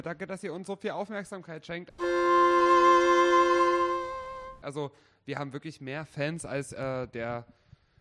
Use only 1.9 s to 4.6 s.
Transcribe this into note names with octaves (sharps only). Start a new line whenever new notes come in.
F4 C5